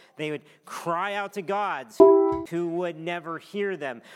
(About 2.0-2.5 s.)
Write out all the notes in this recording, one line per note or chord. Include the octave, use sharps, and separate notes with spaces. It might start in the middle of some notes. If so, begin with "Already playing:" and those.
Already playing: E4 G4